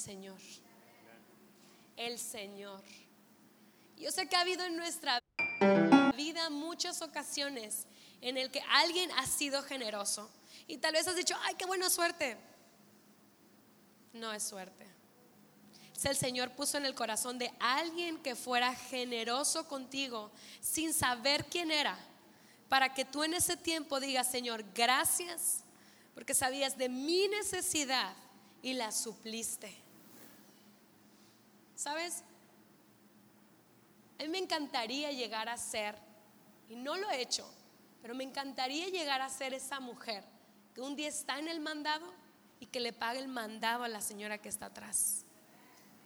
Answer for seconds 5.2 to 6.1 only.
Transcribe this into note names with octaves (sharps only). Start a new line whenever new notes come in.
D7
G3
E3
C#4